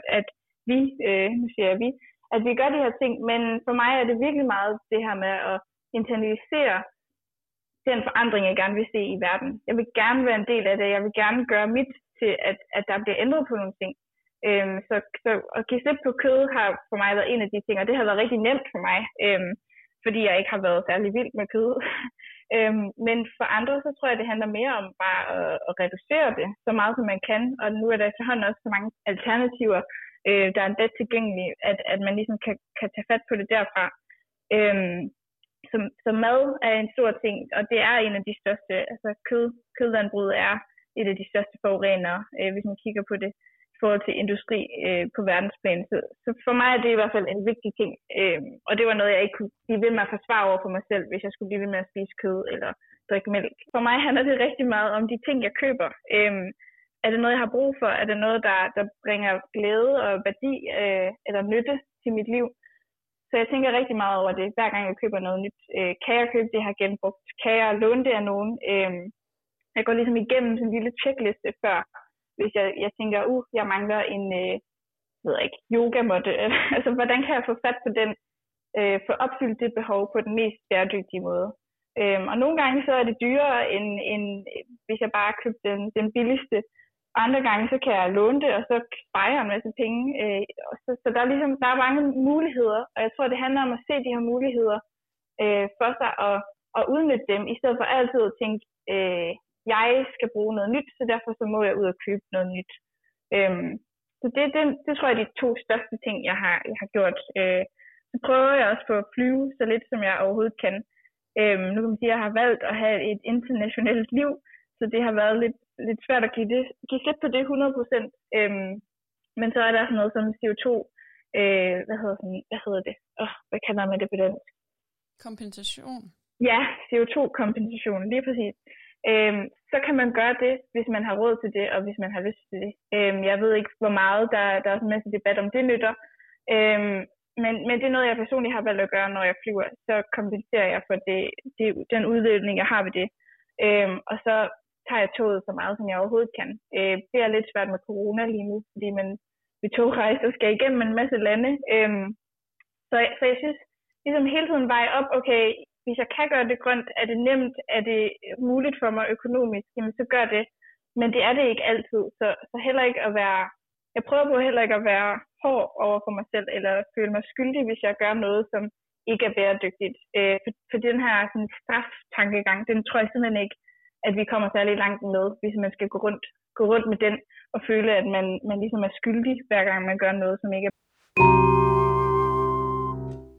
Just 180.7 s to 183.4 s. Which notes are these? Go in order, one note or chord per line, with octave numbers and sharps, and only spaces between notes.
C2 F#3 G4 A#5 C6 D#7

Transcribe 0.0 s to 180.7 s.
at vi, øh, nu siger jeg vi, at vi gør de her ting, men for mig er det virkelig meget det her med at internalisere den forandring, jeg gerne vil se i verden. Jeg vil gerne være en del af det. Jeg vil gerne gøre mit til, at, at der bliver ændret på nogle ting. Øhm, så, så at give slip på kød har for mig været en af de ting, og det har været rigtig nemt for mig, øhm, fordi jeg ikke har været særlig vild med kød. øhm, men for andre, så tror jeg, det handler mere om bare at, at reducere det så meget, som man kan. Og nu er der efterhånden også så mange alternativer, øh, der er let tilgængelige, at, at man ligesom kan, kan tage fat på det derfra. Øhm, så, så mad er en stor ting, og det er en af de største, altså kød, kødlandbruget er et af de største forurenere, øh, hvis man kigger på det i forhold til industri øh, på verdensplan. Så, så for mig er det i hvert fald en vigtig ting, øh, og det var noget, jeg ikke kunne blive ved med at forsvare over for mig selv, hvis jeg skulle blive ved med at spise kød eller drikke mælk. For mig handler det rigtig meget om de ting, jeg køber. Øh, er det noget, jeg har brug for? Er det noget, der, der bringer glæde og værdi øh, eller nytte til mit liv? Så jeg tænker rigtig meget over det, hver gang jeg køber noget nyt. Øh, kan jeg købe det her genbrugt? Kan jeg låne det af nogen? Øh, jeg går ligesom igennem sådan en lille checkliste før, hvis jeg, jeg tænker, uh, jeg mangler en, øh, ved ikke, yogamåtte. altså, hvordan kan jeg få fat på den, øh, få opfyldt det behov på den mest bæredygtige måde? Øhm, og nogle gange så er det dyrere, end, end hvis jeg bare købte den, den billigste. Andre gange så kan jeg låne det, og så sparer jeg en masse penge. Øh, så, så der er ligesom der er mange muligheder, og jeg tror, det handler om at se de her muligheder øh, for sig og, og udnytte dem, i stedet for altid at tænke, øh, jeg skal bruge noget nyt, så derfor så må jeg ud og købe noget nyt. Øhm, så det, det, det tror jeg er de to største ting, jeg har, jeg har gjort. Øh, så prøver jeg også på at flyve så lidt, som jeg overhovedet kan. Øhm, nu kan man sige, at jeg har valgt at have et internationalt liv, så det har været lidt, lidt svært at give, det, give slip på det 100%. Øhm, men så er der sådan noget som CO2, øh, hvad, hedder sådan, hvad hedder det? Oh, hvad kalder man det på dansk? Kompensation. Ja, CO2-kompensation, lige præcis. Øhm, så kan man gøre det, hvis man har råd til det, og hvis man har lyst til det. Øhm, jeg ved ikke, hvor meget der, der er en masse debat om det nytter, øhm, men, men det er noget, jeg personligt har valgt at gøre, når jeg flyver. Så kompenserer jeg for det, det, den udledning, jeg har ved det. Øhm, og så tager jeg toget så meget, som jeg overhovedet kan. Øh, det er lidt svært med corona lige nu, fordi man ved togrejser skal igennem en masse lande. Øhm, så, så jeg synes, ligesom hele tiden veje op, okay, hvis jeg kan gøre det grønt, er det nemt, er det muligt for mig økonomisk, jamen så gør det. Men det er det ikke altid, så, så heller ikke at være, jeg prøver på heller ikke at være hård over for mig selv, eller føle mig skyldig, hvis jeg gør noget, som ikke er bæredygtigt. Øh, for, for den her sådan, straftankegang, den tror jeg simpelthen ikke, at vi kommer særlig langt med, hvis man skal gå rundt, gå rundt med den, og føle, at man, man ligesom er skyldig, hver gang man gør noget, som ikke